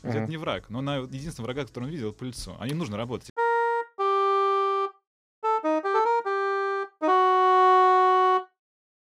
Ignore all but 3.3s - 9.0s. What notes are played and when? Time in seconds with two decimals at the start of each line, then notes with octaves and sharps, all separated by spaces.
3.37 A#4
3.99 G4
5.44 A4
5.64 D#4
5.84 G4
5.94 A4
6.05 A#4
6.25 G4
7.02 D#4
7.08 F#4